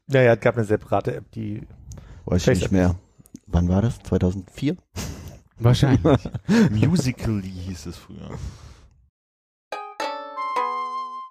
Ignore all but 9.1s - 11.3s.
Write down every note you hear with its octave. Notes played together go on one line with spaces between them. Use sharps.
G#4 G5
C#4 D4 A4
C6
B3 G#4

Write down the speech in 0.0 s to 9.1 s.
naja, es gab eine separate App, die, Weiß ich Face-App. nicht mehr. Wann war das? 2004? Wahrscheinlich. Musically hieß es früher.